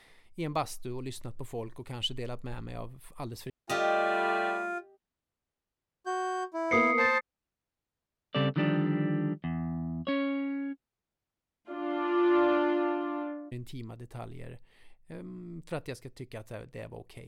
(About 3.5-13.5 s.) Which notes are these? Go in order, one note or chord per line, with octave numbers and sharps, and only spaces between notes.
G3 A3 F4 G4 D#5 G5
F#4 G6
E4
A#3 B3 D#6 C7 C#7
C5 A5 A6 C7
C#3 G3 C4 A4 D5
D3 D#3 F3 G3 C#4 D4
E2
C#4 C#5
D4 F4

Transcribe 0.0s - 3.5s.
i en bastu och lyssnat på folk och kanske delat med mig av alldeles för